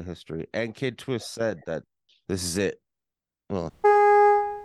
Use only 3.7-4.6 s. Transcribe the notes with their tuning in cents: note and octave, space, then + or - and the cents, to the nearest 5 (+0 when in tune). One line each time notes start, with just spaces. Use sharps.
G#4 -10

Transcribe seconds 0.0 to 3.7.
of history. And Kid Twist said that this is it. Well,